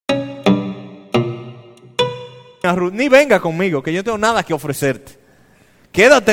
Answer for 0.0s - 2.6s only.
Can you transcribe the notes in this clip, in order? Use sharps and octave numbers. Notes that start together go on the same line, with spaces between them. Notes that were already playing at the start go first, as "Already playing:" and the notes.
C#4
G2
A#2
B4